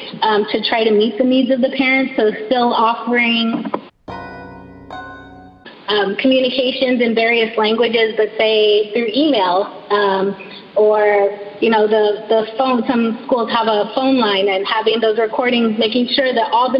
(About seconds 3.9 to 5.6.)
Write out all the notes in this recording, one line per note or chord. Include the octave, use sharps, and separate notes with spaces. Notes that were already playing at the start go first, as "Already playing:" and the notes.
B1 F#2 C3 F4 A#4 B4
C5 F#5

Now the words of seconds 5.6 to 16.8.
um, communications in various languages, but say through email um, or you know the the phone. Some schools have a phone line, and having those recordings, making sure that all the